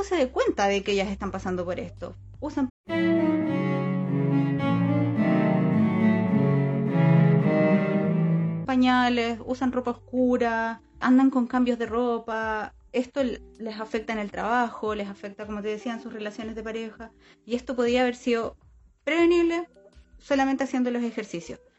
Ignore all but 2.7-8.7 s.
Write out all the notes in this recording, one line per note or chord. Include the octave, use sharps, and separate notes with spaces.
A2 F#3 E4
D#4
C#3 F#3 C#4
C#3 E3
C#4
A#2 F3 C#4
D4
C3 D#3 F#3 A3
A2 F#3 A3
A3
C#3 F#3 A3
C#3 E3
G#3
C3 D#3 F#3 G3
G3
A2 E3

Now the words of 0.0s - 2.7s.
se dé cuenta de que ellas están pasando por esto. Usan